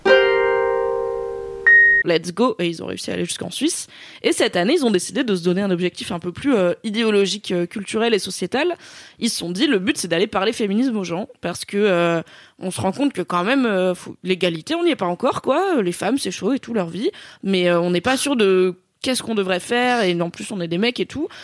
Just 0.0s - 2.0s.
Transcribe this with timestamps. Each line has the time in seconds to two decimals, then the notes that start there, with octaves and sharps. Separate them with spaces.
0.05 G4 A#4 C5
1.67 A#6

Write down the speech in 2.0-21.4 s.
Let's go. Et ils ont réussi à aller jusqu'en Suisse. Et cette année, ils ont décidé de se donner un objectif un peu plus euh, idéologique, euh, culturel et sociétal. Ils se sont dit, le but, c'est d'aller parler féminisme aux gens. Parce que euh, on se rend compte que quand même, euh, faut- l'égalité, on n'y est pas encore, quoi. Les femmes, c'est chaud et tout, leur vie. Mais on n'est pas sûr de qu'est-ce qu'on devrait faire et en plus on est des mecs et tout.